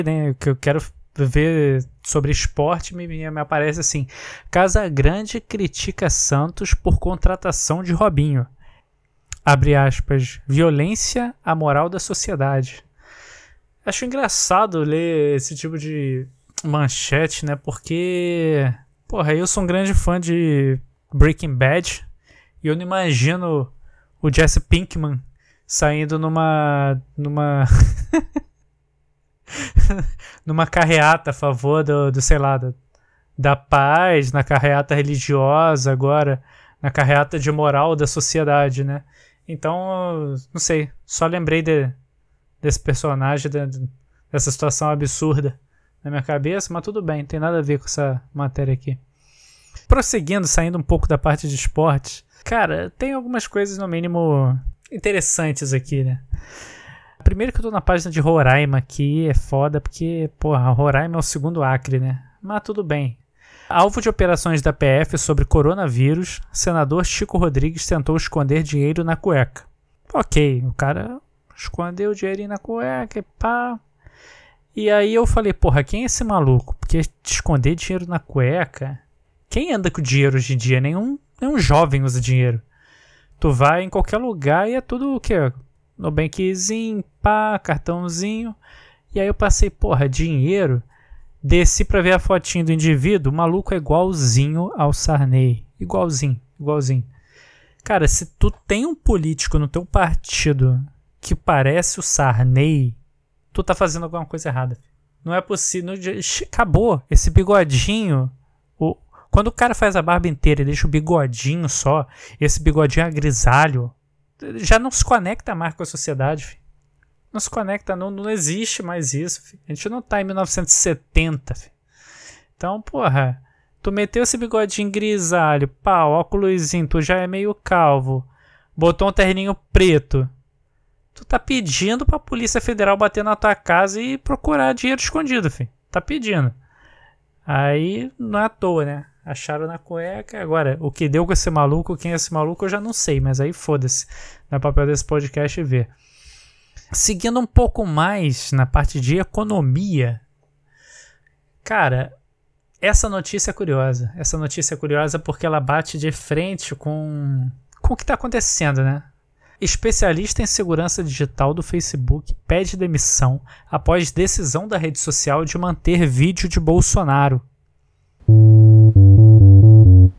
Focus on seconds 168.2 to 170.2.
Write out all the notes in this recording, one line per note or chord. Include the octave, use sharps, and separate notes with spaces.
A2
G2
A2
G2
A2
F#2